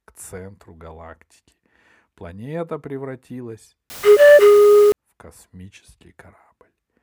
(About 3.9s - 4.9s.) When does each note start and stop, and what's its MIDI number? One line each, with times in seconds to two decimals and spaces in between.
4.04 4.17 68
4.18 4.39 74
4.40 4.90 68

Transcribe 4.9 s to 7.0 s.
в космический корабль.